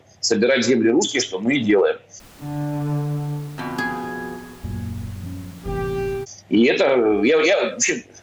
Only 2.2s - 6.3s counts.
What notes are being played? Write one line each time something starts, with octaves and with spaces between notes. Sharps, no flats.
D3
F2 B2
G#4
D#1 F#2 A#2 A#3
F3 C#4
G1 E2 A2 C3 E3 G4